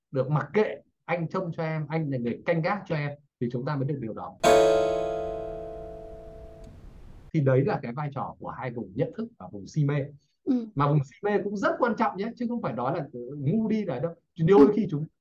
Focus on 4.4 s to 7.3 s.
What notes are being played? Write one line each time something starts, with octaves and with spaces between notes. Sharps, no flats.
E3 D#4 F4 A4 C#5